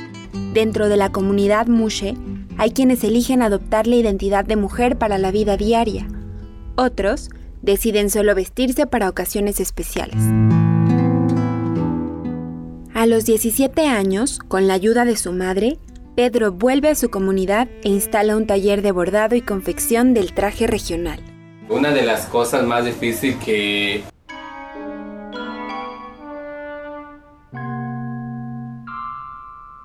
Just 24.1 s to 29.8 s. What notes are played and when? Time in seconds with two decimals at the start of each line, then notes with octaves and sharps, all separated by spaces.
24.29 C#4 D#4 B5 G#6 C#7
24.75 G#3 D4 G#4
25.33 A3 B3 B4 B5 F6
25.69 G5 C#6
26.19 D4
27.52 C3 A#3 F#5 C6 G#6
28.87 C6 D6 E6 F6